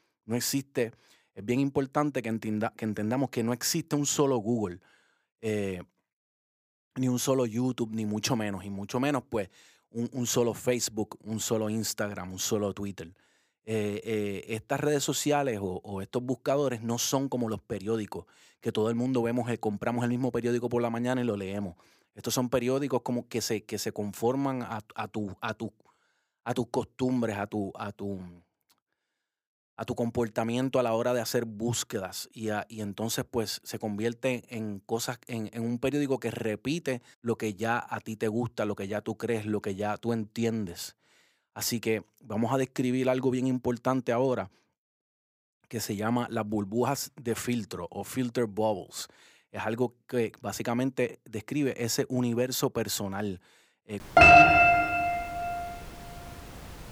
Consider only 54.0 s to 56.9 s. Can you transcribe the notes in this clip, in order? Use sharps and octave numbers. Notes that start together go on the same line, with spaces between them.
F5 E7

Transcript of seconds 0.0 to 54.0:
No existe, es bien importante que, que entendamos que no existe un solo Google, eh, ni un solo YouTube, ni mucho menos, y mucho menos pues un, un solo Facebook, un solo Instagram, un solo Twitter. Eh, eh, estas redes sociales o, estos buscadores no son como los periódicos, que todo el mundo vemos, eh, compramos el mismo periódico por la mañana y lo leemos. Estos son periódicos como que se, que se conforman a, tu, a, tu, a tus costumbres, a tu, a tu, a tu comportamiento a la hora de hacer búsquedas y, y entonces pues se convierte en cosas, en, en, un periódico que repite lo que ya a ti te gusta, lo que ya tú crees, lo que ya tú entiendes. Así que vamos a describir algo bien importante ahora que se llama las burbujas de filtro o filter bubbles. Es algo que básicamente describe ese universo personal Eh,